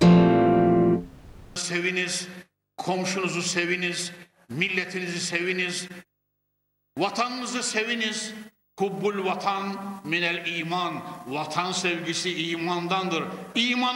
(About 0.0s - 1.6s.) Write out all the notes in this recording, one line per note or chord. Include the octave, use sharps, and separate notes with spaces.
A#2 E3 F3 G3 A3 C4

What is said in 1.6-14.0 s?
seviniz, komşunuzu seviniz, Milletinizi seviniz. Vatanınızı seviniz. Hubbul vatan minel iman. Vatan sevgisi imandandır. İman